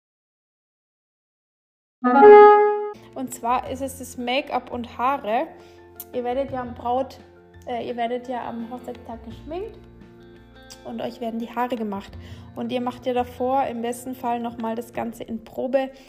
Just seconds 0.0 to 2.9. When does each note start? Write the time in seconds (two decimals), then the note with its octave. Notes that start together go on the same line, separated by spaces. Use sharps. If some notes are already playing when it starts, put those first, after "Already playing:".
2.04 B3
2.13 C#4
2.22 G#4